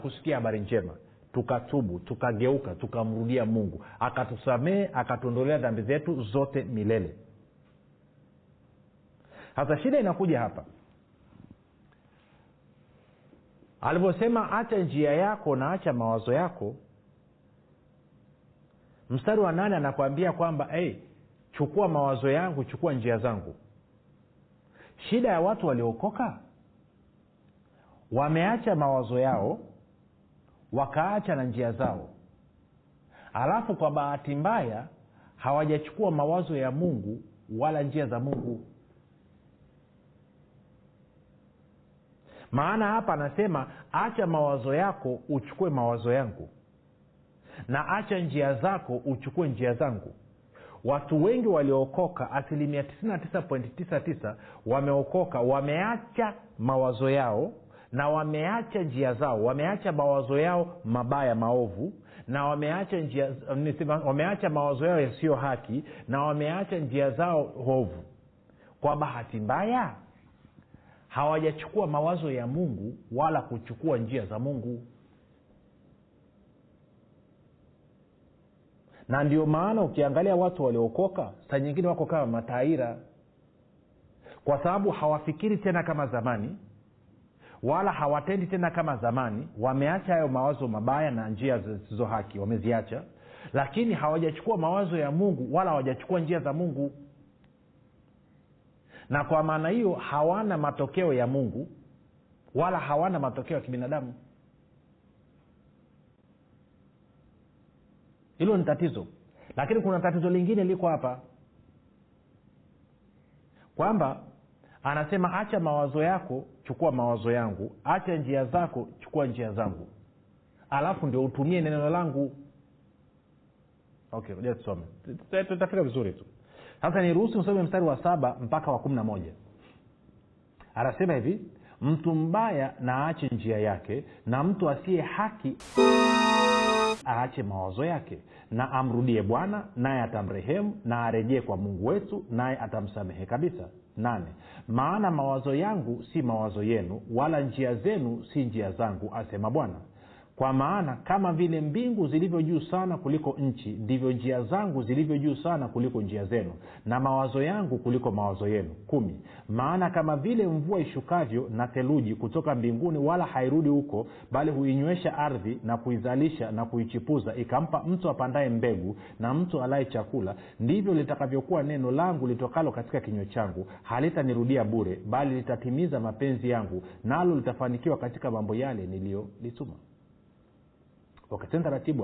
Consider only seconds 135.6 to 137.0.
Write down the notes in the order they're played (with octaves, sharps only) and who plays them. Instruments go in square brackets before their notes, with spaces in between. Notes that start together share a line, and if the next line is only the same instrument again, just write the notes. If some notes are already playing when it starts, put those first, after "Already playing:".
[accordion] A3 D#6 [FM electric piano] B3 G4 B4 [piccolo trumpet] A#5